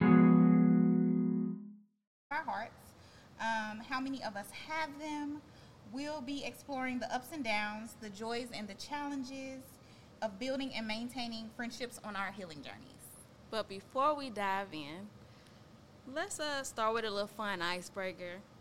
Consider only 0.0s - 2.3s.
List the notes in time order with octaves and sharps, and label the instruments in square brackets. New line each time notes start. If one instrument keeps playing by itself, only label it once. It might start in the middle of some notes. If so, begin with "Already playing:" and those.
[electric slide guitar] F3 F#3 G#3 B3 F#4 G#4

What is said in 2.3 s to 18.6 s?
our hearts. Um, how many of us have them? We'll be exploring the ups and downs, the joys and the challenges of building and maintaining friendships on our healing journeys. But before we dive in, let's uh, start with a little fun icebreaker.